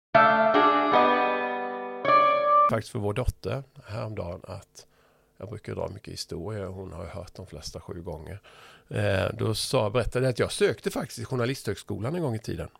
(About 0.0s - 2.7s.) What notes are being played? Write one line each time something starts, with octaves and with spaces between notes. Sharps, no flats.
A3 D5 E5 F5
D4 F#4 G#4
G3 B3 D#5
C#5 D5